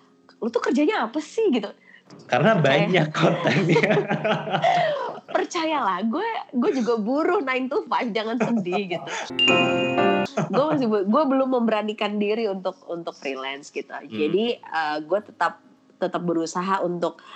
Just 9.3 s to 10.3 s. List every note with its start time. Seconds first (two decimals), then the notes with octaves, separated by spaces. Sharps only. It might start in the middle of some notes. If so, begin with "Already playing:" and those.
Already playing: C3 F3
9.39 F7
9.47 C3 F3 C4 F4 D#7
9.97 G3 D4 F4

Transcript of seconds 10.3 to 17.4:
Gue masih gue belum memberanikan diri untuk untuk freelance gitu. Hmm. Jadi eh, gue tetap tetap berusaha untuk